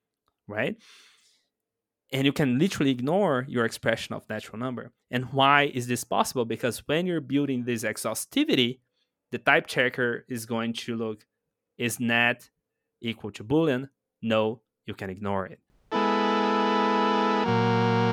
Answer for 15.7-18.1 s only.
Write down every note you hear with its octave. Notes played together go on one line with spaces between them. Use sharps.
G#3 B3 E4 A4
A#2 F#3 A#3